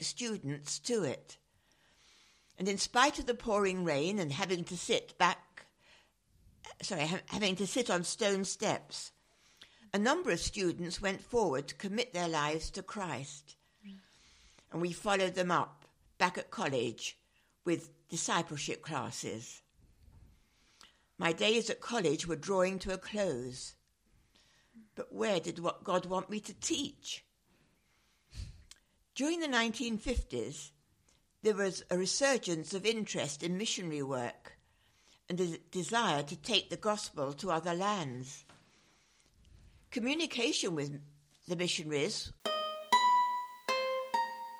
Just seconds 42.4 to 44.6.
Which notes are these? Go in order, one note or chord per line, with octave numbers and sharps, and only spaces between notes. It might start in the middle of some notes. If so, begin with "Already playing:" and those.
D#5
B5
C5
A#5